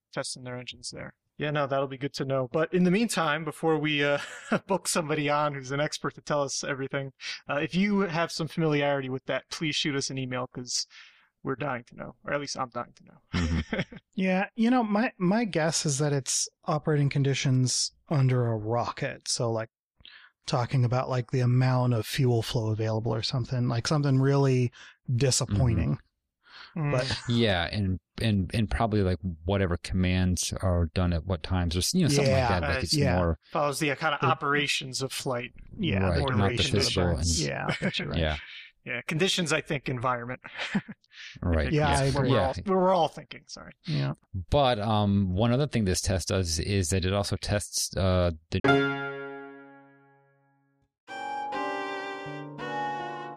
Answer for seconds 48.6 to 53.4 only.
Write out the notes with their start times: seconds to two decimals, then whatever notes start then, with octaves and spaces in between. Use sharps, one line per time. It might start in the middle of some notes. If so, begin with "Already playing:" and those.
48.64 C#3 F5
51.08 A#2 C#3 E3 G5
51.52 C#4 D4 G4 A#4 C5
52.26 D3
52.58 A3 A#3 C#4 D4 F#4 B4
53.00 F4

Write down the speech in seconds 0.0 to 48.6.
testing their engines there. Yeah, no, that'll be good to know. But in the meantime, before we uh, book somebody on who's an expert to tell us everything, uh, if you have some familiarity with that, please shoot us an email because we're dying to know, or at least I'm dying to know. Mhm. Yeah, you know, my my guess is that it's operating conditions under a rocket. So like talking about like the amount of fuel flow available or something, like something really disappointing. Mm. But Yeah, and and and probably like whatever commands are done at what times, or you know something Yeah, like that. Like uh, it's yeah. more follows the kind of The- operations of flight. yeah, Right, the not the physical and- yeah, I got you right. yeah, Yeah, conditions. I think environment. right. Yeah, I agree. We're, Yeah. all, we're all thinking. Sorry. yeah. But um, one other thing this test does is that it also tests uh, the